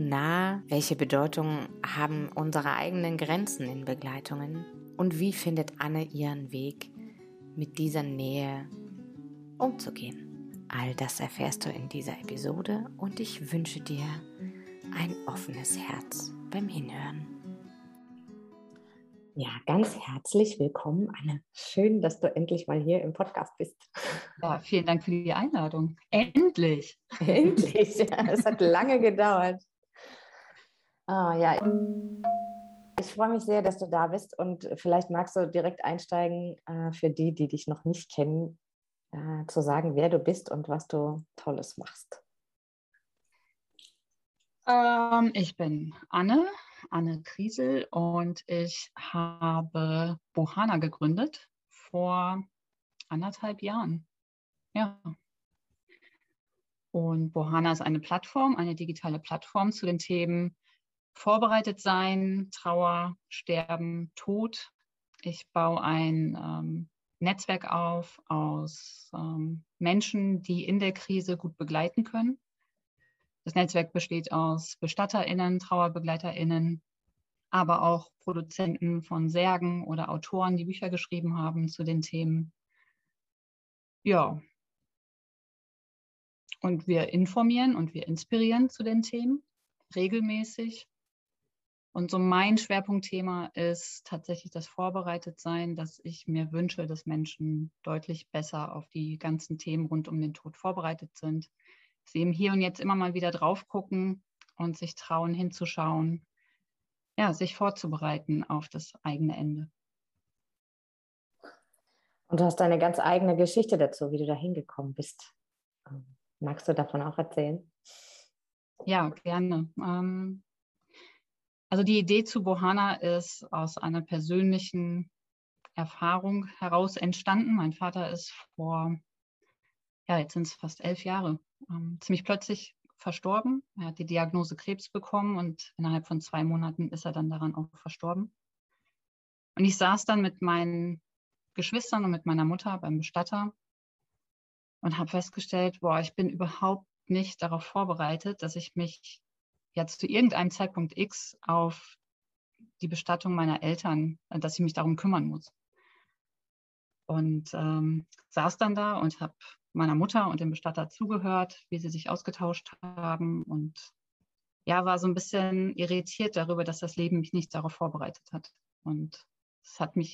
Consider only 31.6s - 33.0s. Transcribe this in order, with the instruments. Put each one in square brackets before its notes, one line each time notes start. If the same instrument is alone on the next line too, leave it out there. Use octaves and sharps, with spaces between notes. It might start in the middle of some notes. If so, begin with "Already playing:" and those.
[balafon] G#3 A3 G#4
F5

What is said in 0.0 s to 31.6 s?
nah? Welche Bedeutung haben unsere eigenen Grenzen in Begleitungen? Und wie findet Anne ihren Weg, mit dieser Nähe umzugehen? All das erfährst du in dieser Episode und ich wünsche dir ein offenes Herz beim Hinhören. Ja, ganz herzlich willkommen, Anne. Schön, dass du endlich mal hier im Podcast bist. Ja, vielen Dank für die Einladung. Endlich. Endlich, ja, es hat lange gedauert. Oh, ja,